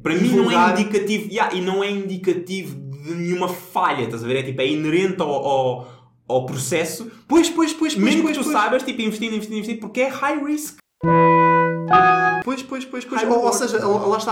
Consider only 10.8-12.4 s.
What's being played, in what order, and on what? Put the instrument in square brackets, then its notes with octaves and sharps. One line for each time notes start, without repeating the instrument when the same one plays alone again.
[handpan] E3 D5 [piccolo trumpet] B4
[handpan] F4 F#4 [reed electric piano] F#5 D#6 [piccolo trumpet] G#5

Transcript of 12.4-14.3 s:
Pois, pois, pois, pois. Ou, ou seja, lá está.